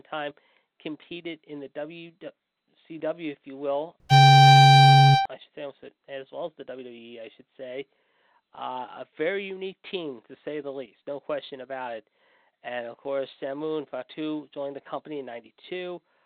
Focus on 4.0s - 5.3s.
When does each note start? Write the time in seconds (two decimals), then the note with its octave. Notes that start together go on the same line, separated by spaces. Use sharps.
4.11 C#3 G5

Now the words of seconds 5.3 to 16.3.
I should say, as well as the WWE, I should say. Uh, a very unique team, to say the least, no question about it. And of course, Samu and Fatu joined the company in '92.